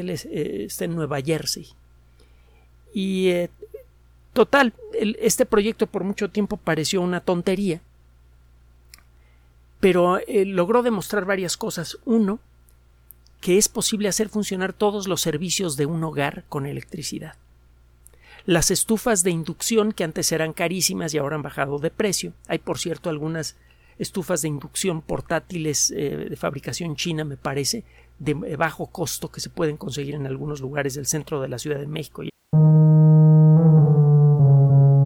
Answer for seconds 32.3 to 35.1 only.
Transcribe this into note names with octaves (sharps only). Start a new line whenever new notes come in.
D#3
E3
D#3
D3
C#3
C#3